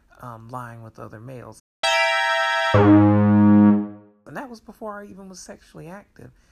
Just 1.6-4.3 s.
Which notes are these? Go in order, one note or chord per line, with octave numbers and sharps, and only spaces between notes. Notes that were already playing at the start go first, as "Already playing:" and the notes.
E5 G5 A#5 G#6
G#2